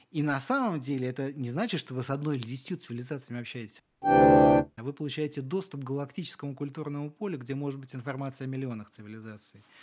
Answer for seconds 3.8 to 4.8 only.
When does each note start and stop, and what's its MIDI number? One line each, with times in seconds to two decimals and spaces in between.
4.04 4.59 38
4.04 4.59 48
4.04 4.59 52
4.04 4.59 62
4.04 4.59 79